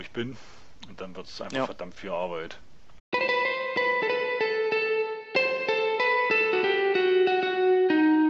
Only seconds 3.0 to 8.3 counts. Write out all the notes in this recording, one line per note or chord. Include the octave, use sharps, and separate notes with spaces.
B4
C5
B4
C5
B4
A4
B4
A4
A4
C5
A4
B4
A4
F#4
G4
F#4
F#4
F#4
D#4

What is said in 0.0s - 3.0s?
ich bin. Und dann wird es einfach ja. verdammt viel Arbeit.